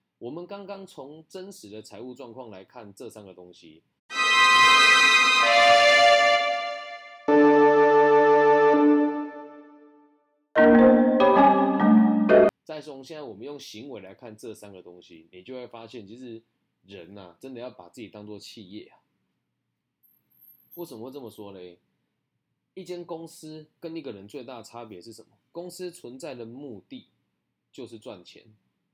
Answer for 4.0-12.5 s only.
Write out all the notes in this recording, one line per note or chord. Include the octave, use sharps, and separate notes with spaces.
C6 D#6 E6 G6 B6
D5 F5
D4 A4
A#3 D4 E4 A#4 D#5
B3 C5
G4 C#5 G5 B5 D6
G3 C4 C#4 C#5 G#5 D6
G3 A3 D4
F#4 G4 A4 B4 D#5 E5